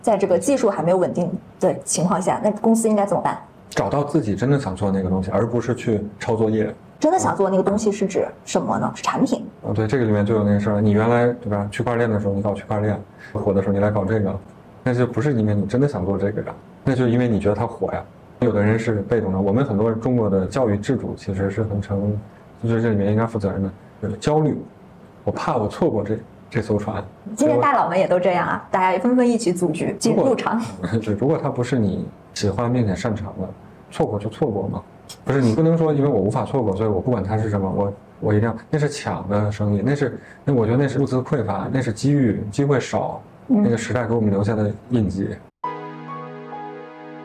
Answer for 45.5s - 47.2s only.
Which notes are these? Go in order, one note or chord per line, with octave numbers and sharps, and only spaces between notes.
D#3 B3 G#4 B5
C#6
G#5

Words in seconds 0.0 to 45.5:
在这个技术还没有稳定的情况下，那公司应该怎么办？找到自己真的想做那个东西，而不是去抄作业。真的想做那个东西是指什么呢？是产品啊？对，这个里面就有那个事儿。你原来对吧？区块链的时候你搞区块链，火的时候你来搞这个，那就不是因为你真的想做这个呀，那就因为你觉得它火呀。有的人是被动的，我们很多中国的教育制度其实是很成，就是这里面应该负责任的，就是焦虑，我怕我错过这这艘船。今天大佬们也都这样啊，大家也纷纷一起组局进入场。如果它不是你喜欢并且擅长的，错过就错过嘛。不是你不能说，因为我无法错过，所以我不管它是什么，我我一定要。那是抢的生意，那是那我觉得那是物资匮乏，那是机遇机会少，那个时代给我们留下的印记。